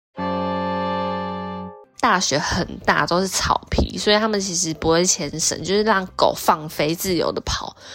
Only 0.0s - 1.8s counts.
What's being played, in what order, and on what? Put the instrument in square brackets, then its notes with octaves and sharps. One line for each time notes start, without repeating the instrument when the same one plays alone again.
[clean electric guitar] F#2 [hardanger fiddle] G#4 C5 [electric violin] D5 A5